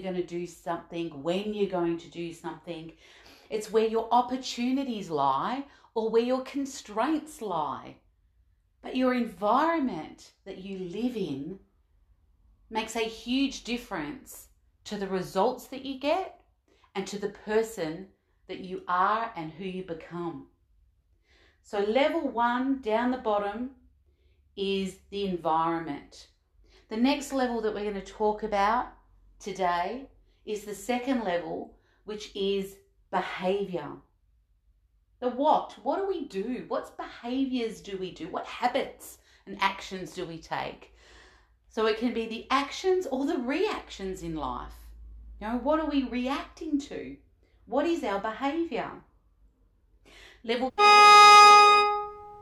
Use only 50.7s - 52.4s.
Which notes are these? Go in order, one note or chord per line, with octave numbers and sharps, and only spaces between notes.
G#4 D#6